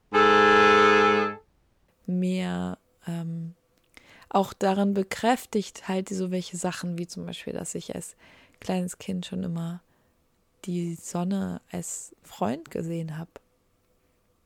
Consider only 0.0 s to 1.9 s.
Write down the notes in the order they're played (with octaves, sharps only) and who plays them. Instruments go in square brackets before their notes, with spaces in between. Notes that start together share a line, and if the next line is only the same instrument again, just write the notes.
[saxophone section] G#2 G#4 A4